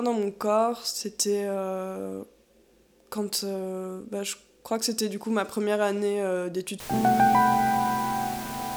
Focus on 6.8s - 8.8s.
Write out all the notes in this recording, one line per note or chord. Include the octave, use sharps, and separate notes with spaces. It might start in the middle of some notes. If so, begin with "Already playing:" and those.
C2 B2 A3 G5
F#5
G5
B5